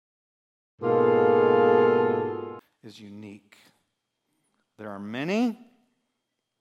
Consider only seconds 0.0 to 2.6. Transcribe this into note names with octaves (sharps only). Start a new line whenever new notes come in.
G#2 B2 A#3 F4 G#4 A4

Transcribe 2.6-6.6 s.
is unique. There are many.